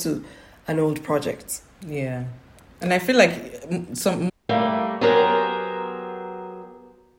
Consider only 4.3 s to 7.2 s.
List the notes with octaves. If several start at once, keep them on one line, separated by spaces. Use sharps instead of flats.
G3 A3 A#3
F#3 B3 G4 G#4 A#4 C5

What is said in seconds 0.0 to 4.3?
to an old project. Yeah. And I feel like some